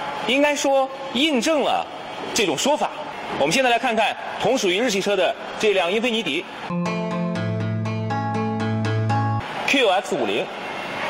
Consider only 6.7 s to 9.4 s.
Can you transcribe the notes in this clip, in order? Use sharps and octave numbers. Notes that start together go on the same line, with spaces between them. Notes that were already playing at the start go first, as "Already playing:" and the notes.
Already playing: F3
A3
F3
A2
A2
A3
C#4
A3
A2
A2
C#4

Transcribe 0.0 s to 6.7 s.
应该说印证了这种说法。我们现在来看看同属于日系车的这辆英菲尼迪